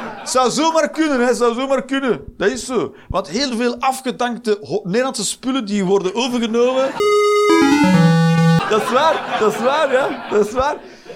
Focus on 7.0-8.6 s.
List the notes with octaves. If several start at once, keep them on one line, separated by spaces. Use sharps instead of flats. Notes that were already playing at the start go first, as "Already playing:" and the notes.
Already playing: G#4
E4
C#4
D4
F#3
E3
E3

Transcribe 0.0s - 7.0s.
zou zomaar kunnen, hè, zou zomaar kunnen. Dat is zo. Want heel veel afgedankte Nederlandse spullen die worden overgenomen.